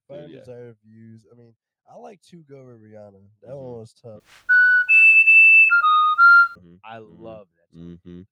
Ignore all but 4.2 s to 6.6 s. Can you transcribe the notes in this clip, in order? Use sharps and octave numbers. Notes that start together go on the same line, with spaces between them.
F#6
E7
E7
F6
D#6
F6